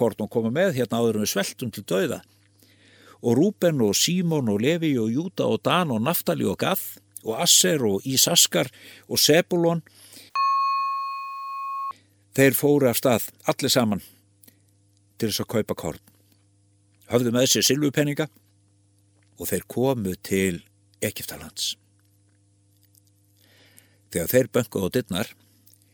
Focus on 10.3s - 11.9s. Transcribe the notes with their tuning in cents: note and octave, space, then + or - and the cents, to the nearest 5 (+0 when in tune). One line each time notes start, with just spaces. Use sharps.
C#6 -25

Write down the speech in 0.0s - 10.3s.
korn og koma með hérna áður með sveltum til dauða. Og Rúben og Símón og Levi og Júta og Dan og Naftali og Gath og Asser og Ísaskar og Sebulon,